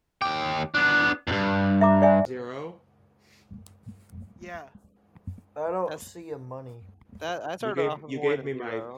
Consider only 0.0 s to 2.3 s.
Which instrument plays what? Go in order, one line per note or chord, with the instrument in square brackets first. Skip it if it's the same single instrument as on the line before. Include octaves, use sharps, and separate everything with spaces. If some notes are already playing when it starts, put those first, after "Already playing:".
[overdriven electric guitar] D#2 G5 [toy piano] D6
[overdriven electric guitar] B3 D4
E2 G2
[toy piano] E5 A#5 D6
D5 E5 G#5